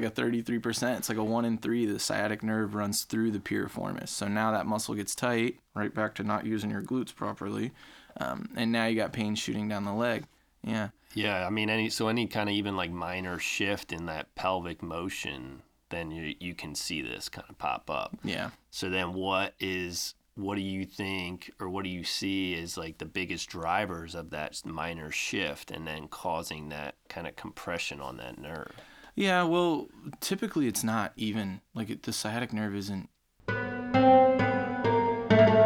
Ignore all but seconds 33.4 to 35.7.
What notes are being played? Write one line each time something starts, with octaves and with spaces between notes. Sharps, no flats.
B3
C4
B3
A#3
A3
A#3
A3